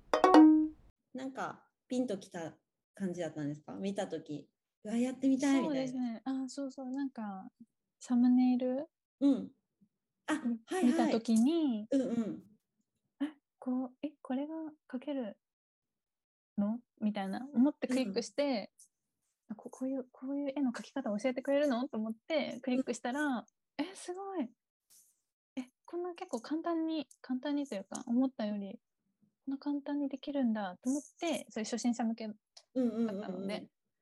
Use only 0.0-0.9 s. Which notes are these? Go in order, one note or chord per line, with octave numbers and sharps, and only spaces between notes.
D#5
F#4
D#4